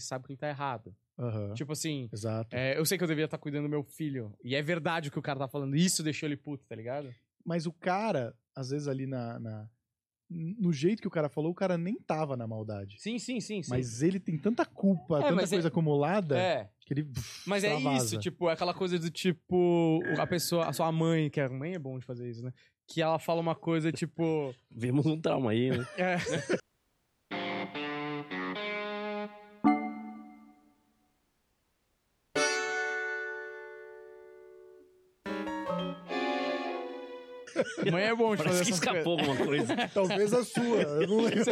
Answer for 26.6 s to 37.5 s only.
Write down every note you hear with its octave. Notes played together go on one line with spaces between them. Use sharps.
G2 F3
D3
F#2
G#3
A3 D4 F#5 C7
D4 F#4 A4
G3 G#3 D#4 C#5
C#5 A#5
F3 C5 C#5 A5 C#6
C#4 F#4 G7
C4 C#4 F4 F#4 G#4 D5
B4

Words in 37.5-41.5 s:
mãe é bom de fazer Parece que essas coisas. escapou alguma coisa. Talvez a sua. Eu não lembro. Você